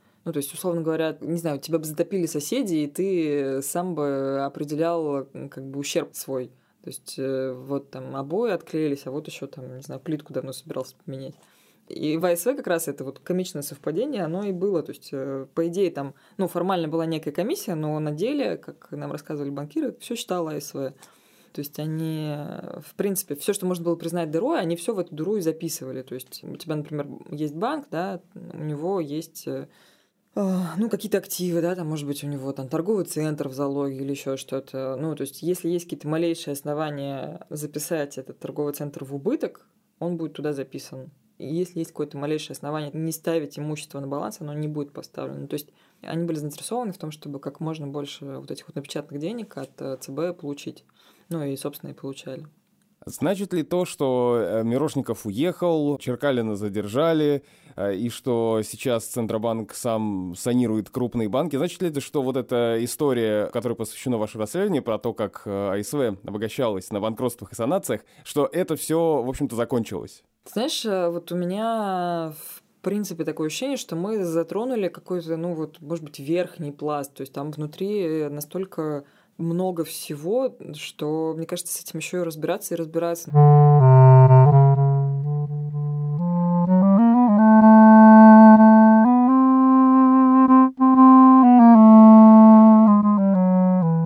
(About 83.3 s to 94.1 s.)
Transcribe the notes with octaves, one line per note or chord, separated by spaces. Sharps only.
D3
C3
C3
D3
C#3
C#3
D3
D3
D3
F3
F#3
G3
A#3
B3
G#3
A3
A3
A3
B3
C4
C4
C4
C4
B3
A#3
A3
G#3
G#3
G3
F#3
E3